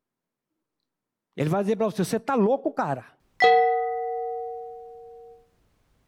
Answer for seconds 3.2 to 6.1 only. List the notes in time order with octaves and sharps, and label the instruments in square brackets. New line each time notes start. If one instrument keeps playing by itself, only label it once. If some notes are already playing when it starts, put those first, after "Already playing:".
[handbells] A#4 F#5 B6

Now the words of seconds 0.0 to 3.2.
Ele vai dizer para você: você está louco, cara?